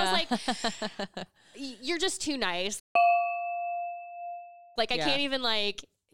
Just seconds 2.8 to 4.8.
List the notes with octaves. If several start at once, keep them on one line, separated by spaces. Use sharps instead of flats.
F5 E7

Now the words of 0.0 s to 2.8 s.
was like, "You're just too nice.